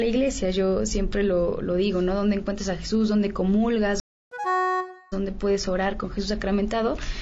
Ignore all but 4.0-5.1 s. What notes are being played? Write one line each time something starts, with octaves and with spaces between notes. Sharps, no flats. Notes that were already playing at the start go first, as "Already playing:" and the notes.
B4
G#5
F#4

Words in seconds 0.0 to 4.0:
la iglesia, yo siempre lo, lo, digo, ¿no? Donde encuentras a Jesús, donde comulgas,